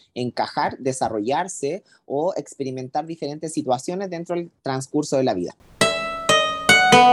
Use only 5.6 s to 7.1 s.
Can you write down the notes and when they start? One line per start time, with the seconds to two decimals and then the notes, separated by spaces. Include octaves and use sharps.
5.81 E5
6.29 D#5
6.69 F#5
6.92 B3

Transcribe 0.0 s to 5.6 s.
encajar, desarrollarse o experimentar diferentes situaciones dentro del transcurso de la vida.